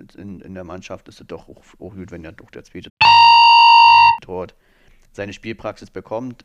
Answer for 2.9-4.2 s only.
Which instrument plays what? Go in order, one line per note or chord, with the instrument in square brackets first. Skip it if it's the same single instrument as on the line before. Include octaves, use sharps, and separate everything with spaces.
[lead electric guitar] A5 A#5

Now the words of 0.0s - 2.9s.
in, in der Mannschaft ist es doch auch, auch gut, wenn er doch der zweite